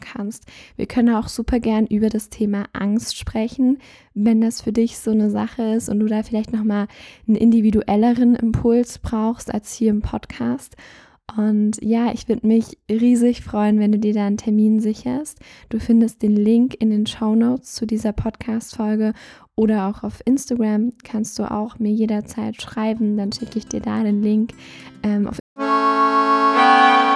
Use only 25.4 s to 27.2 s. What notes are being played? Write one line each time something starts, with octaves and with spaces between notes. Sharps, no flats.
A3 C#4
B3 G5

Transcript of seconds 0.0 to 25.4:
kannst. Wir können auch super gern über das Thema Angst sprechen, wenn das für dich so eine Sache ist und du da vielleicht noch mal einen individuelleren Impuls brauchst als hier im Podcast. Und ja, ich würde mich riesig freuen, wenn du dir da einen Termin sicherst. Du findest den Link in den Show Notes zu dieser Podcast-Folge oder auch auf Instagram kannst du auch mir jederzeit schreiben. Dann schicke ich dir da den Link. Ähm, auf